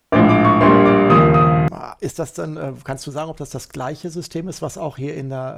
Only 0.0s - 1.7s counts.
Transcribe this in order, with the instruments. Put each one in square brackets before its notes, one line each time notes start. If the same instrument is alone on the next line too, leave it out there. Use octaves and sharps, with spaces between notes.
[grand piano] A#1 A2 F3 G#3 D6
D6
C#6
A#1 A#2 G3 C6
D6
D#2 C#3 F3 A#3 D#6
D#6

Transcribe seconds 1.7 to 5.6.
ist das dann, äh, kannst du sagen, ob das das gleiche System ist, was auch hier in der